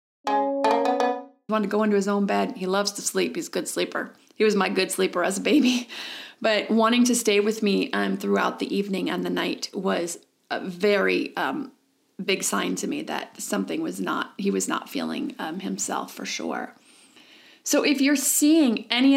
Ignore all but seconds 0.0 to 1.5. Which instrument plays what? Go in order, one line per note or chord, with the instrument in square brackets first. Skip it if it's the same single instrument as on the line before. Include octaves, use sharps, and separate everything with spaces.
[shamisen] G#3 [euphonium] C#4
[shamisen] A3
A#3
B3
B3